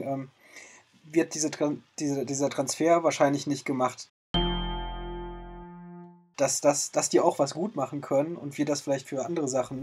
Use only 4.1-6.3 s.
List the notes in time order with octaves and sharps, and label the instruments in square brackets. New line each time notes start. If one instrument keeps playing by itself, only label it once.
[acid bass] F1 [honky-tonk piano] F3 [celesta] G7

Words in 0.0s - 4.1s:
ähm, wird diese, diese, dieser Transfer wahrscheinlich nicht gemacht,